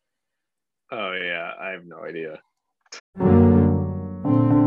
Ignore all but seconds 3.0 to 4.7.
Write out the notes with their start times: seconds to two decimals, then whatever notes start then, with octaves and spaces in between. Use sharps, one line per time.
3.20 F#2 D3 F#3 G3 A#3
4.25 A#2 D3 A3 C4
4.50 D3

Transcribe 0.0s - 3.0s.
oh yeah i have no idea